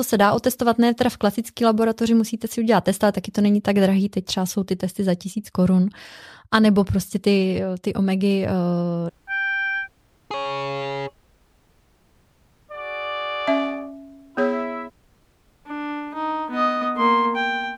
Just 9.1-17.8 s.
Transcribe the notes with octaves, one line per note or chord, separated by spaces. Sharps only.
G5
G#4 C#5
F#4 G#4 D5
C#4 E5
B3 E4 G#4 C#5 E5
D4
D#4
B3 D#5
A#3 C6
G5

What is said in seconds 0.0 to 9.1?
se dá otestovat, ne teda v klasické laboratoři, musíte si udělat test, ale taky to není tak drahý, teď třeba jsou ty testy za tisíc korun a nebo prostě ty, ty omegy eh,